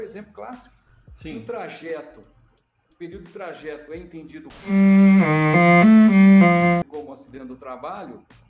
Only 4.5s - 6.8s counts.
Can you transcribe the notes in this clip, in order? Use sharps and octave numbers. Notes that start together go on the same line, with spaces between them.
G3
D#3
F3
A3
G3
F3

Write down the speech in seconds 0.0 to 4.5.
exemplo clássico. Sim. Se o trajeto, período de trajeto é entendido